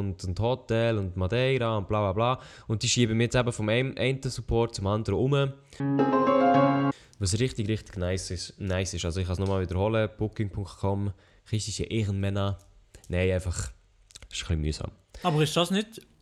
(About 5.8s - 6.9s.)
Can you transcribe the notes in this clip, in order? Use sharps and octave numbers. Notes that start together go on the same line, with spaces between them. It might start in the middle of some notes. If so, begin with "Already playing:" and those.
Already playing: C#3
C4 G#4
C5
C4 C#5
F5
C#3 C#5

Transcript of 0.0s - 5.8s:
und, und Hotel und Madeira und bla bla bla. Und die schieben mir jetzt eben vom einen einen Support zum anderen um,